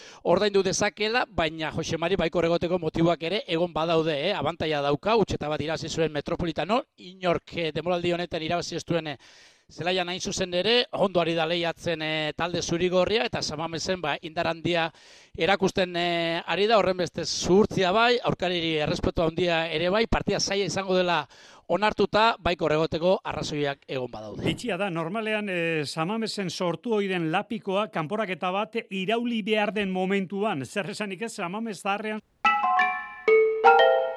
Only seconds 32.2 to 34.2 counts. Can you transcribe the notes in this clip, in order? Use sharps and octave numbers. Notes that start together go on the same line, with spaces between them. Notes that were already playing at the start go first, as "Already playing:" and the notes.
G#5 E6 B6 E7 F#7
F#5 C6
C#6 A6 D7
A4 C#7
A#4 G5 G#5 A#5 F6 E7
C5 E5 A#6 G7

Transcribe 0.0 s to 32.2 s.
ordaindu dezakela, baina Jose Mari baiko regoteko motibuak ere egon badaude, eh? abantaia dauka, utxeta bat irazi zuen metropolitano, inork eh, demoraldi honetan irabazi ez duen Zelaia nahi zuzen ere, ondoari da lehiatzen e, talde zurigorria eta samamezen ba, indarandia erakusten e, ari da, horren beste zuhurtzia bai, aurkariri errespetu handia ere bai, partia zaila izango dela onartuta baiko regoteko arrazoiak egon badaude. Bitxia da, normalean e, samamesen sortu oiden lapikoa kanporaketa bat irauli behar den momentuan, zer esanik ez samamez zaharrean